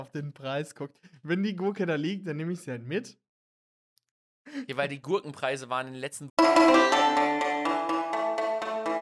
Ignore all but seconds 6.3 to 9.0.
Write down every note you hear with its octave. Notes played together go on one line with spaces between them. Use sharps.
E4
D3
E4
C4
G4
D3 A4
D3
D3
E3
E3
A3
A3
A3
E3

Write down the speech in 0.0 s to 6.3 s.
auf den Preis guckt. Wenn die Gurke da liegt, dann nehme ich sie halt mit. Ja, weil die Gurkenpreise waren in den letzten